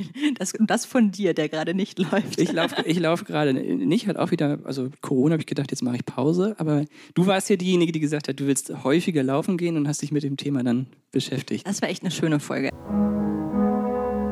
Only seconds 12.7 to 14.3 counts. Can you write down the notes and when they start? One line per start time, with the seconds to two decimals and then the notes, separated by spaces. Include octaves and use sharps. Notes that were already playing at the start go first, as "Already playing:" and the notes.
Already playing: E2 C#3
12.86 E3 G#3
13.18 D#3
13.50 C#2 C#3 G#3 B3
13.82 G#3 B3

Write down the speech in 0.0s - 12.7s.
das, das von dir, der gerade nicht läuft. Ich laufe ich lauf gerade nicht, halt auch wieder, also Corona habe ich gedacht, jetzt mache ich Pause, aber du warst ja diejenige, die gesagt hat, du willst häufiger laufen gehen und hast dich mit dem Thema dann beschäftigt. Das war echt eine schöne Folge.